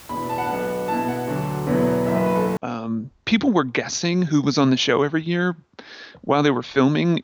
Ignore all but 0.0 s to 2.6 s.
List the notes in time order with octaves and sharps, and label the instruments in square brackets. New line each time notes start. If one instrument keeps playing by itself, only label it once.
[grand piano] E2 B2 B3 E4 [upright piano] B5
[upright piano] A5
F#5
[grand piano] B1 B2 B3 D4 [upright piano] A5
[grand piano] B2 B3 E4 B4 [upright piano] A5
[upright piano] F#5
[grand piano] D2 D3 F#3 D4
E2 B2 F#3 B3 E4
[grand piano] F#1 F#2 E3 [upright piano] E5
[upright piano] B4
B4
A4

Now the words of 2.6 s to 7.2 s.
Um, people were guessing who was on the show every year while they were filming.